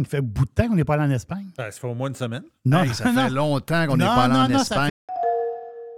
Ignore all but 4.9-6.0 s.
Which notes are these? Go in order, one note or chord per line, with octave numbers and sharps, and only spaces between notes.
F#5
F5
A#4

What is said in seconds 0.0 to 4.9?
Ça fait bout de temps qu'on n'est pas allé en Espagne. Ben, ça fait au moins une semaine. Non, ça fait longtemps qu'on n'est pas allé en non, Espagne.